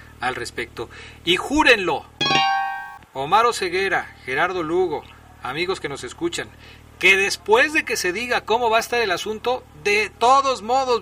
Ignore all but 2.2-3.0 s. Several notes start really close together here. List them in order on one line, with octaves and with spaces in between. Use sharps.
G#5 C#6 G5 A#5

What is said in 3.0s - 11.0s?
Omar Ceguera, Gerardo Lugo, amigos que nos escuchan, que después de que se diga cómo va a estar el asunto, de todos modos